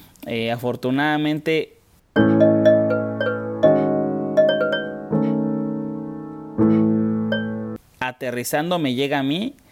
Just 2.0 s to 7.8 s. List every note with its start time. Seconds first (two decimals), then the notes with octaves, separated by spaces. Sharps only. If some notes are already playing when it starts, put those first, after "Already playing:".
2.16 A2 E3 A3 C#4 C#5
2.40 D#5
2.65 D#5
2.90 B4
3.21 C#5
3.26 B4
3.63 D#3 G#3 C#4 F#4 D#5
4.37 D#5
4.49 C#5
4.61 B4
4.72 C#5
5.11 D#3 A3 C#4
6.58 A2 E3 A3
7.32 C#5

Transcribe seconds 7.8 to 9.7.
aterrizando me llega a mí